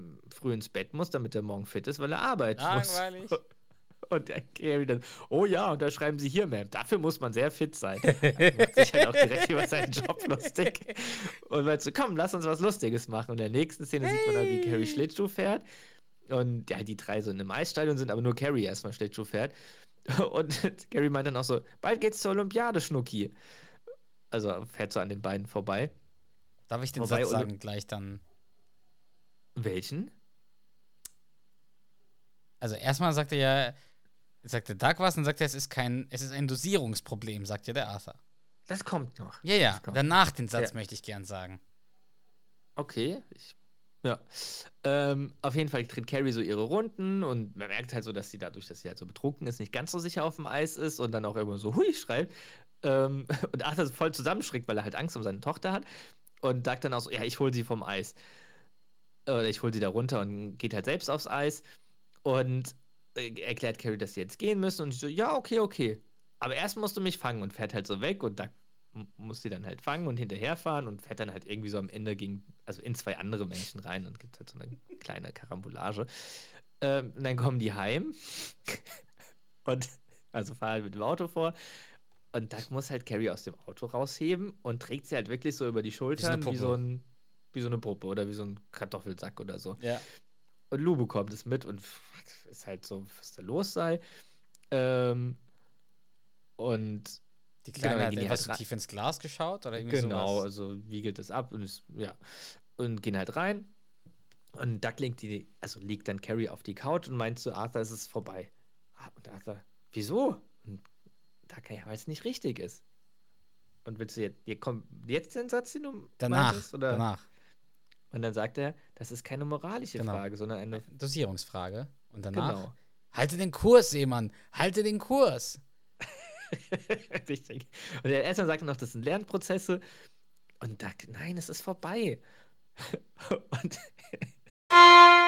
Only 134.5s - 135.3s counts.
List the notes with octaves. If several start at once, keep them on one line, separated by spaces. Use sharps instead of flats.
F4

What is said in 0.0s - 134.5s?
früh ins Bett muss, damit er morgen fit ist, weil er arbeiten Langweilig. muss. Und Carrie dann, oh ja, und da schreiben sie hier, Ma'am, dafür muss man sehr fit sein. macht sich halt auch direkt über seinen Job lustig. Und meint so, komm, lass uns was Lustiges machen. Und in der nächsten Szene sieht man dann, wie Carrie Schlittschuh fährt. Und ja, die drei so in einem Eisstadion sind, aber nur Carrie erstmal Schlittschuh fährt. Und Carrie meint dann auch so, bald geht's zur Olympiade, Schnucki. Also fährt so an den beiden vorbei. Darf ich den Wobei, Satz sagen gleich dann? Welchen? Also erstmal sagt er ja, Sagt der Doug was und sagt er, es ist kein, es ist ein Dosierungsproblem, sagt ja der Arthur. Das kommt noch. Ja, ja, danach den Satz Ja. möchte ich gern sagen. Okay. Ich, ja. Ähm, auf jeden Fall tritt Carrie so ihre Runden und man merkt halt so, dass sie dadurch, dass sie halt so betrunken ist, nicht ganz so sicher auf dem Eis ist und dann auch immer so hui schreibt. Ähm, und Arthur voll zusammenschrickt, weil er halt Angst um seine Tochter hat. Und sagt dann auch so, ja, ich hole sie vom Eis. Oder ich hole sie da runter und geht halt selbst aufs Eis. Und äh, erklärt Carrie, dass sie jetzt gehen müssen. Und ich so, ja, okay, okay. Aber erst musst du mich fangen und fährt halt so weg und da muss sie dann halt fangen und hinterherfahren und fährt dann halt irgendwie so am Ende gegen, also in zwei andere Menschen rein und gibt halt so eine kleine Karambolage. Ähm, und dann kommen die heim und also fahren halt mit dem Auto vor. Und da muss halt Carrie aus dem Auto rausheben und trägt sie halt wirklich so über die Schultern wie so, ein, wie so eine Puppe oder wie so ein Kartoffelsack oder so. Ja. Und Lou bekommt es mit und ist halt so, was da los sei. Ähm, und Die Genau, Kleine dann hat etwas halt zu tief ins Glas geschaut oder irgendwie genau, sowas. also wiegelt es ab und ist, ja. Und gehen halt rein. Und Duck legt die, also liegt dann Carrie auf die Couch und meint zu Arthur, es ist vorbei. Ah, Und Arthur, wieso? Und Duck, ja, weil es nicht richtig ist. Und willst du jetzt, hier kommt jetzt den Satz, den du Danach, meintest, oder? danach. Und dann sagt er, das ist keine moralische Genau. Frage, sondern eine, Dosierungsfrage. Und danach, genau. halte den Kurs, Seemann, halte den Kurs. Richtig. Und der erstmal sagt er noch, das sind Lernprozesse. Und Duck, nein, es ist vorbei. Und